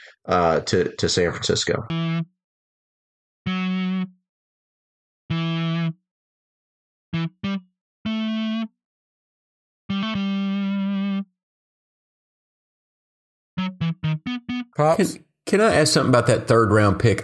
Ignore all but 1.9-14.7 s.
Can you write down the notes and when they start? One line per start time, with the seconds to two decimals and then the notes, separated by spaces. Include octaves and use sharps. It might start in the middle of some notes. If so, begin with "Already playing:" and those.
Already playing: E3
3.47 F#3
5.30 E3
7.14 E3
7.44 G3
8.06 A3
9.90 G3
10.03 A3
10.15 G3
13.58 F#3
13.81 E3
14.04 D#3
14.27 B3
14.49 B3